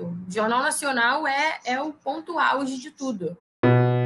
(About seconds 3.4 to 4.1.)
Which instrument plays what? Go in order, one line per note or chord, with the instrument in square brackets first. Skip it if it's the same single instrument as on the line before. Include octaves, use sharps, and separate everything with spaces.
[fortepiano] B2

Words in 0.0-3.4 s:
O Jornal Nacional é, é o ponto auge de tudo.